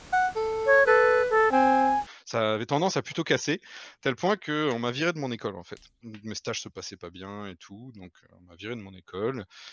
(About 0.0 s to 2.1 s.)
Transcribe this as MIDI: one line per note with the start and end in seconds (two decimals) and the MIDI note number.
0.13 0.27 78
0.36 0.79 69
0.66 0.84 73
0.87 1.22 69
0.87 1.33 71
1.30 1.51 69
1.52 1.94 60
1.52 1.99 80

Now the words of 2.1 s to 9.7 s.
ça avait tendance à plutôt casser, tel point que on m'a viré de mon école en fait. Mes stages se passaient pas bien et tout, donc on m'a viré de mon école.